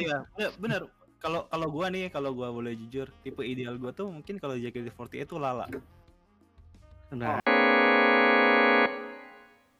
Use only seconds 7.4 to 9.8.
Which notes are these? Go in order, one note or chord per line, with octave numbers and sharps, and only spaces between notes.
A#3 C4 D4 G#4 B4 C#5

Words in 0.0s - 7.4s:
iya, Bener, bener. Kalau kalau gua nih, kalau gua boleh jujur, tipe ideal gua tuh mungkin kalau JKT48 itu Lala. nah